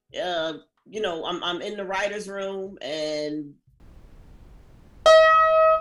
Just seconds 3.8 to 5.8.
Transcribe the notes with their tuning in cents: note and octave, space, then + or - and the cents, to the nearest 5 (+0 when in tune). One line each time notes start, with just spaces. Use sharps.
D#5 +45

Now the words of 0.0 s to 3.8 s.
uh, you know, I'm I'm in the writers' room, and